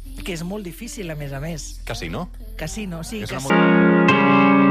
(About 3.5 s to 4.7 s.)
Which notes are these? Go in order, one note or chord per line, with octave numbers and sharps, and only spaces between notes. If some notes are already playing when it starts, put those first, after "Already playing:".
Already playing: F3 G#3 C#4 A#4
C#3 G3 C#4 C5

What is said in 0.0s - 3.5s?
Que és molt difícil, a més a més. Casino? Casino, sí. És una casino.